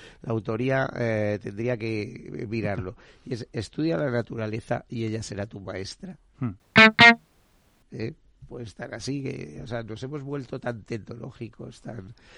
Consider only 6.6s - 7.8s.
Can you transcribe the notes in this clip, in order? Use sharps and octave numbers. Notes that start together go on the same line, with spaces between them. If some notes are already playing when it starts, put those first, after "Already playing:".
A3
A#3